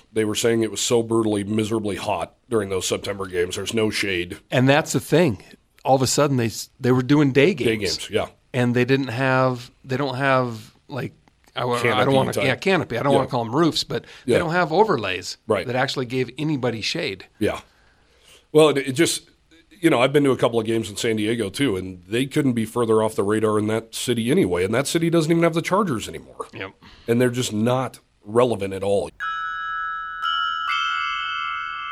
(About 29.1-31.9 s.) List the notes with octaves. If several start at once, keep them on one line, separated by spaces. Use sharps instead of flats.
E6 F#6 G#6
E6 F6 F#7
D6 F#6 C7 C#7 E7 G7